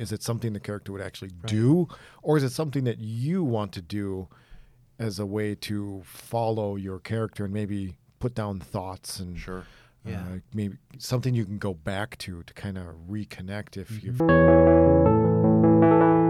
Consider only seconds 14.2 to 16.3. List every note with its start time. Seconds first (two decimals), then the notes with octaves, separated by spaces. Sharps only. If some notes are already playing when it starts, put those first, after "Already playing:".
Already playing: E3
14.29 E2 C#5
14.48 E3
14.66 E3
14.86 C#3
15.05 A2 A4
15.24 E3
15.44 A2
15.63 E3
15.82 E3
15.91 A4
16.01 E3 B4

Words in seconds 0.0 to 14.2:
Is it something the character would actually do, or is it something that you want to do as a way to follow your character and maybe put down thoughts and Sure. Yeah. uh, maybe something you can go back to to kind of reconnect if you Mhm.